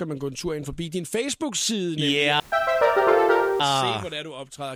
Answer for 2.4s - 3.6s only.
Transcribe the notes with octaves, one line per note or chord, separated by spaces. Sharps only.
E5 G5
C5 E5
A#4 D5
G4 A#4
F4 A4
A4
G4 A#4